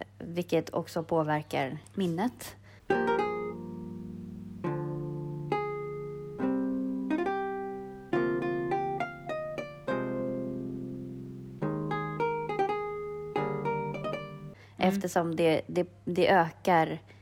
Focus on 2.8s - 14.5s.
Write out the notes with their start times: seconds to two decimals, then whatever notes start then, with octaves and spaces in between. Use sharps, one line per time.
2.90 G2 F3 A#3 G4
3.07 A#4
3.19 G#4
4.64 D2 D3 F3
5.52 G#4
6.39 C2 C3 D#3 G3 C4
7.10 D#4
7.18 F4
7.26 G4
8.13 D2 C3 F3 A#3 F4
8.42 F4
8.71 G4
9.00 F5
9.29 D#5
9.58 D5
9.87 C2 C3 F3 G#3 C5
11.62 D#2 D#3 G#3
11.91 G#4
12.20 A#4
12.49 G#4
12.59 G4
12.69 G#4
13.36 D#2 D3 G3 A#3 G#4
13.65 A#4
13.94 D5
14.04 D#5
14.13 D5